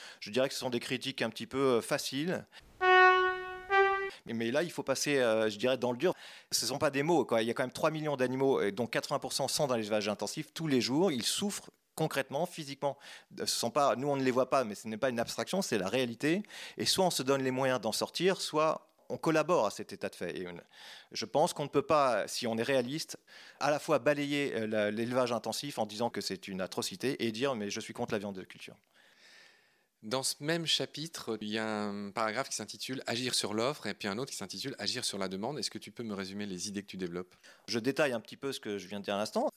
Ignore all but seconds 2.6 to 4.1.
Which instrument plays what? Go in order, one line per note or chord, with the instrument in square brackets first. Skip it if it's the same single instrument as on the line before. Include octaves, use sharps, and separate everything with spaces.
[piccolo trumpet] F#4
G4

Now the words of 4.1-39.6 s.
mais, là, il faut passer, euh, je dirais, dans le dur. Ce ne sont pas des mots. Il y a quand même 3 millions d'animaux, dont 80% sont dans l'élevage intensif tous les jours. Ils souffrent concrètement, physiquement. Ce sont pas, nous, on ne les voit pas, mais ce n'est pas une abstraction, c'est la réalité. Et soit on se donne les moyens d'en sortir, soit on collabore à cet état de fait. Et je pense qu'on ne peut pas, si on est réaliste, à la fois balayer euh, l'élevage intensif en disant que c'est une atrocité et dire mais je suis contre la viande de culture. Dans ce même chapitre, il y a un paragraphe qui s'intitule Agir sur l'offre et puis un autre qui s'intitule Agir sur la demande. Est-ce que tu peux me résumer les idées que tu développes? Je détaille un petit peu ce que je viens de dire à l'instant.